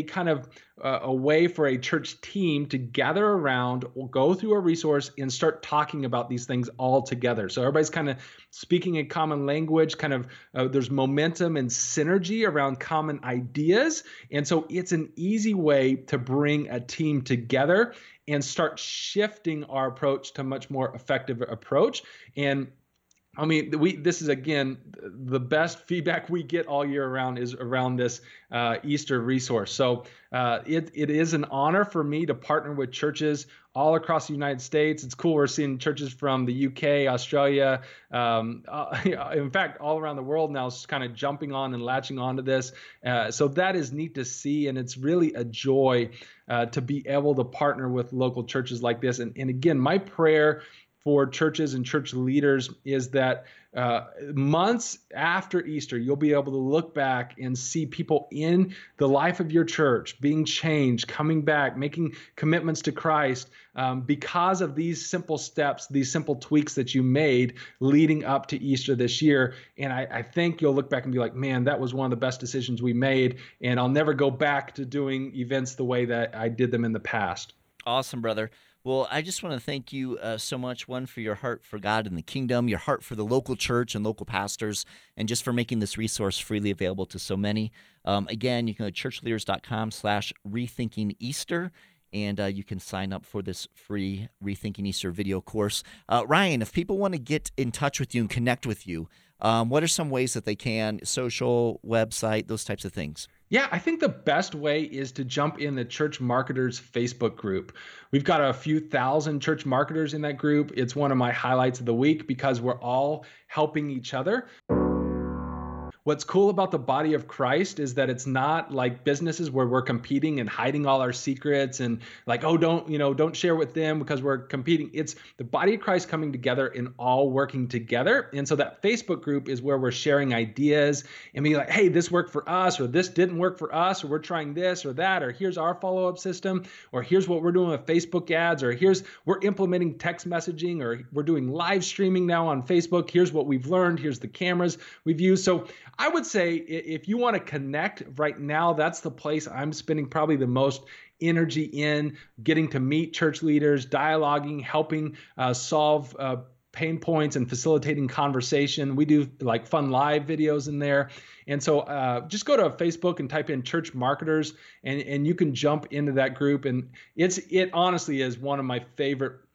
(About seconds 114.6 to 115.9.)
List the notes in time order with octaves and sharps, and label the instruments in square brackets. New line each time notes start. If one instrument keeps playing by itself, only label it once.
[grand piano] D2 D3 F#3 B3